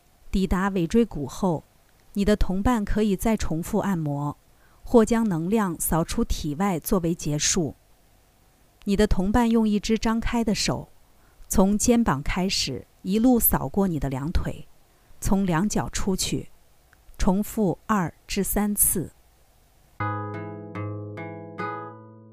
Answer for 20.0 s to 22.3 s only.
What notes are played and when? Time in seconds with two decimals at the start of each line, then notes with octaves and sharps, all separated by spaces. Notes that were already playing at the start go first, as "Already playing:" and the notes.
Already playing: G#2 G#4 B4
20.34 E3
20.75 G#2
21.17 E3
21.58 A2 G#4 B4